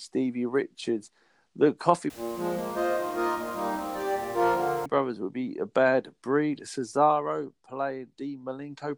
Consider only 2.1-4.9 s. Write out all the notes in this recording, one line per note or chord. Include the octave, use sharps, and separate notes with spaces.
A#2
F3 G#3
A#3
F4 C5 D#5
D#3
A#3 F4 A#4 D#5
A#2
G3 A#3 D#4
C4
G4 D5
A#2
F3 A#3 F4 A#4
D3